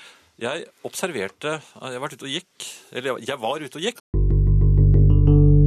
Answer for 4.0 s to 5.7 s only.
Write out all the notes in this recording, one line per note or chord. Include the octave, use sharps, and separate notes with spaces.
G1
G1
G1
G1
G1
G1
D3
D3